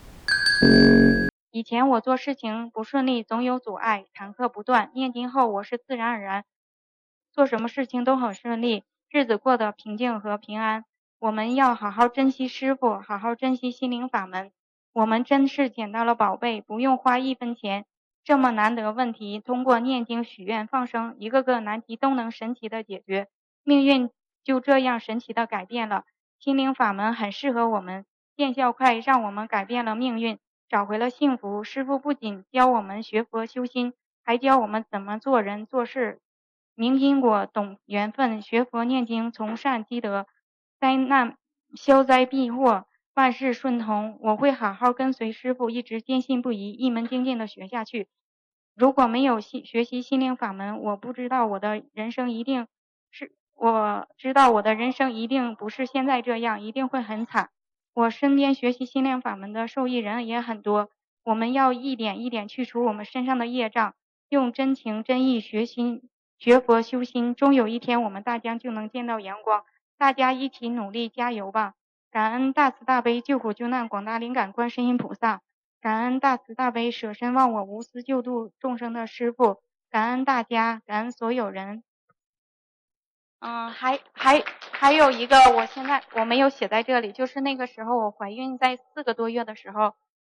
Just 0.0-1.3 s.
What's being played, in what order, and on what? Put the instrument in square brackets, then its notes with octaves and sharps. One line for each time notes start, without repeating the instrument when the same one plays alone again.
[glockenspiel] G6 G#6
G#6
[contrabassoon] F#1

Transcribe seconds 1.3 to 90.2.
以前我做事情不顺利，总有阻碍，坎坷不断。念经后我是自然而然，做什么事情都很顺利，日子过得平静和平安。我们要好好珍惜师傅，好好珍惜心灵法门。我们真是捡到了宝贝，不用花一分钱。这么难得问题，通过念经、许愿、放生，一个个难题都能神奇的解决，命运就这样神奇的改变了。心灵法门很适合我们，见效快，让我们改变了命运，找回了幸福。师傅不仅教我们学佛修心，还教我们怎么做人做事，明因果，懂缘分。学佛念经，从善积德，灾难消灾避祸。万事顺通，我会好好跟随师傅，一直坚信不疑，一门精进的学下去。如果没有心学习心灵法门，我不知道我的人生一定是，我知道我的人生一定不是现在这样，一定会很惨。我身边学习心灵法门的受益人也很多，我们要一点一点去除我们身上的业障，用真情真意学心学佛修心，终有一天我们大家就能见到阳光。大家一起努力，加油吧！感恩大慈大悲救苦救难广大灵感观世音菩萨，感恩大慈大悲舍身忘我无私救度众生的师傅，感恩大家，感恩所有人。嗯，还还还有一个，我现在我没有写在这里，就是那个时候我怀孕在四个多月的时候